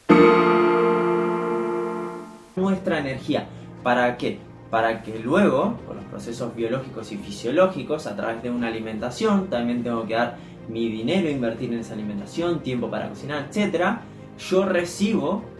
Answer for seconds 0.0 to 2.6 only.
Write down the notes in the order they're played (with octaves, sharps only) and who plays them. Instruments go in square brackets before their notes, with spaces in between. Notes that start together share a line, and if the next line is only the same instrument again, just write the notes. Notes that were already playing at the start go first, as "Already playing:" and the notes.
[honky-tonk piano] D2 F3 A#3 D#6 C#7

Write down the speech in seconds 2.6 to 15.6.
nuestra energía. ¿Para qué? para que luego, con los procesos biológicos y fisiológicos, a través de una alimentación, también tengo que dar mi dinero, invertir en esa alimentación, tiempo para cocinar, etc., yo recibo